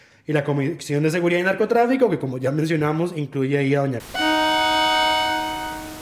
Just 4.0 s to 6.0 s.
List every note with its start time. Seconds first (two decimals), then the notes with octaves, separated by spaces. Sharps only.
4.16 D#4 F#5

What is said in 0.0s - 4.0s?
Y la comisión de seguridad y narcotráfico, que como ya mencionamos, incluye ahí a doña